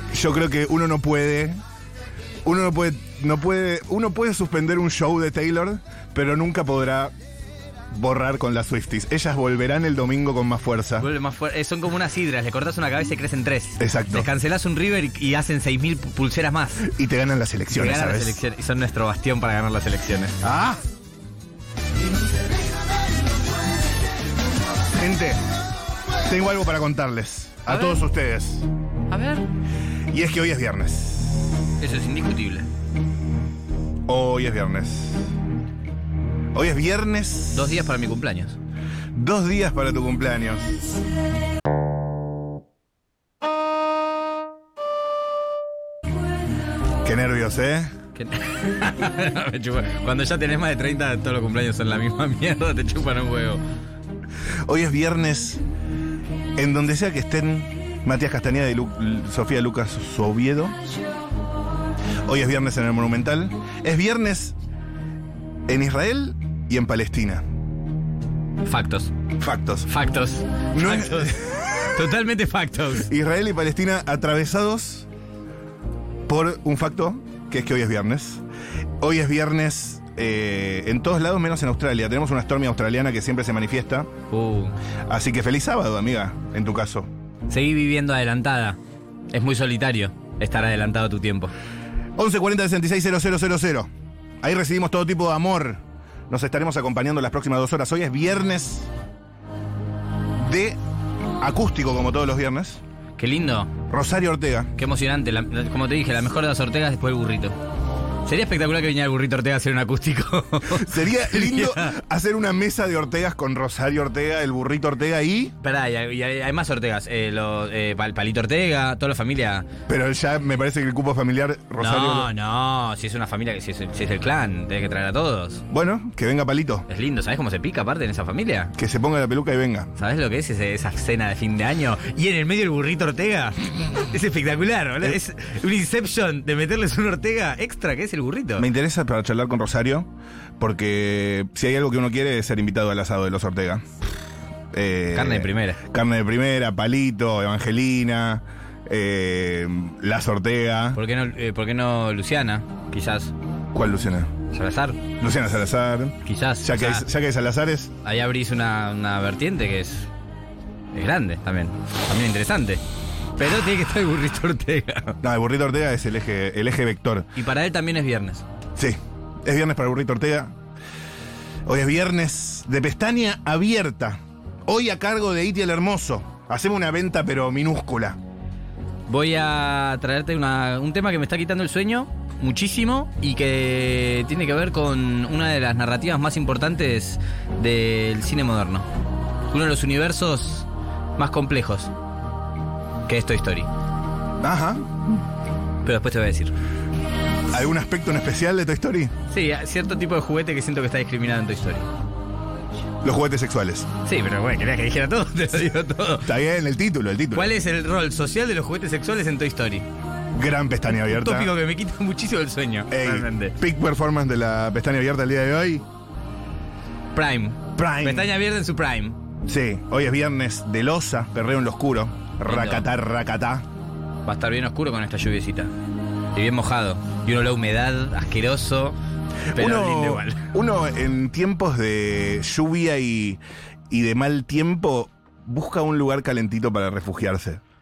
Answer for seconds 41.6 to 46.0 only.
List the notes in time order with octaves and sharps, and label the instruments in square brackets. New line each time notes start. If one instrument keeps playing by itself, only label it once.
[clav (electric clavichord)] D2
[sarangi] D#4
D5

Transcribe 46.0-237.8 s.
Qué nervios, ¿eh? Cuando ya tenés más de 30, todos los cumpleaños son la misma mierda, te chupan un huevo. Hoy es viernes. En donde sea que estén Matías Castañeda y Lu- Sofía Lucas Oviedo. Hoy es viernes en el Monumental. Es viernes en Israel y en Palestina. Factos. Factos. Factos. No es- Factos. Totalmente factos. Israel y Palestina atravesados por un facto, que es que hoy es viernes. Hoy es viernes eh, en todos lados, menos en Australia. Tenemos una stormy australiana que siempre se manifiesta. Uh, Así que feliz sábado, amiga, en tu caso. seguí viviendo adelantada. Es muy solitario estar adelantado a tu tiempo. 1140 66 000. Ahí recibimos todo tipo de amor. Nos estaremos acompañando las próximas dos horas. Hoy es viernes de acústico, como todos los viernes. Qué lindo. Rosario Ortega. Qué emocionante. La- como te dije, la mejor de las Ortegas después del burrito. Sería espectacular que viniera el burrito Ortega a hacer un acústico. Sería lindo hacer una mesa de Ortegas con Rosario Ortega, el burrito Ortega y. Esperá, y hay, y hay- hay más Ortegas. Eh, eh, Pal- Palito Ortega, toda la familia. Pero ya me parece que el cupo familiar Rosario. No, no, si es una familia, si es, si es el clan, tenés que traer a todos. Bueno, que venga Palito. Es lindo, ¿sabes cómo se pica aparte en esa familia? Que se ponga la peluca y venga. ¿Sabes lo que es ese- esa cena de fin de año? Y en el medio el burrito Ortega. Es espectacular, ¿verdad? Es un Inception de meterles un Ortega extra, que es el burrito. Me interesa para charlar con Rosario, porque si hay algo que uno quiere es ser invitado al asado de los Ortega. Eh, Carne de primera. Carne de primera, Palito, Evangelina, eh, Las Ortega. ¿Por qué no, eh, por qué no Luciana? Quizás. ¿Cuál Luciana? Salazar. Luciana Salazar. Quizás. Ya que, O hay, sea, ya que hay Salazares, ahí abrís una, una vertiente que es. Es grande también. También interesante. Pero tiene que estar el burrito Ortega. no, el burrito Ortega es el eje, el eje vector. Y para él también es viernes. Sí, es viernes para el burrito Ortega. Hoy es viernes de pestaña abierta. Hoy a cargo de Iti el Hermoso. Hacemos una venta pero minúscula. Voy a traerte una- un tema que me está quitando el sueño muchísimo y que tiene que ver con una de las narrativas más importantes del cine moderno. Uno de los universos más complejos que es Toy Story. Ajá. Pero después te voy a decir. ¿Algún aspecto en especial de Toy Story? Sí, cierto tipo de juguete que siento que está discriminado en Toy Story. Los juguetes sexuales. Sí, pero bueno, querías que dijera todo, te lo digo todo. Está bien, el título, el título. ¿Cuál es el rol social de los juguetes sexuales en Toy Story? Gran pestaña Un abierta. tópico que me quita muchísimo el sueño, Ey, realmente. peak performance de la pestaña abierta el día de hoy. Prime. Prime. Pestaña abierta en su prime. Sí, hoy es viernes de losa, perreo en lo oscuro. Racatá, racatá. Va a estar bien oscuro con esta lluviecita. Y bien mojado. Y uno la humedad asqueroso. Pero lindo uno, igual. uno en tiempos de lluvia y, y de mal tiempo busca un lugar calentito para refugiarse.